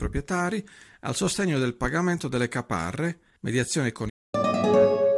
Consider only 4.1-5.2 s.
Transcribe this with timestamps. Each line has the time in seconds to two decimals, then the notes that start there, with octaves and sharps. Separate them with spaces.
4.34 D5
4.44 D#5
4.54 E5
4.64 G#4
4.74 C#5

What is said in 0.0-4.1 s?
proprietari, al sostegno del pagamento delle caparre, mediazione con